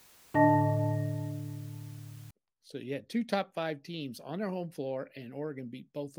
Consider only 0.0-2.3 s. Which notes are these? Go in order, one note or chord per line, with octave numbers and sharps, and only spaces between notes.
A2 D3 D4 D#5 A5 A#6